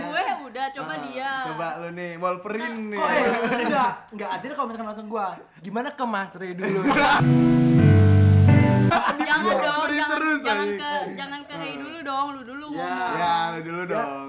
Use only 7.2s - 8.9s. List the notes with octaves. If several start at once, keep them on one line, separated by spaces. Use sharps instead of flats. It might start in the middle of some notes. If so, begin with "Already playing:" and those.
Already playing: C#3 E3 B3 E4
G2 D3 A3
B2 G3 B3 D4